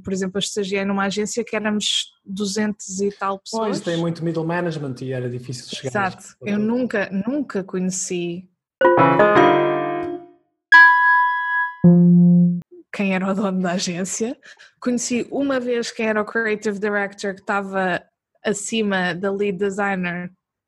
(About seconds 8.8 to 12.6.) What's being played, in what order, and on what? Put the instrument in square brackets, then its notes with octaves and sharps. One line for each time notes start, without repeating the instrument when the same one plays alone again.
[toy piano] F4 C5
[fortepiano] C#3 E3
[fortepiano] G#3 [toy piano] D#5 D#6
[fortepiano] D3 G3 D#4 [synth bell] D4 F4 F5
[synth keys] B5 G#6
F3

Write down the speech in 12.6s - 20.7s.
quem era o dono da agência, conheci uma vez quem era o creative director que estava acima da lead designer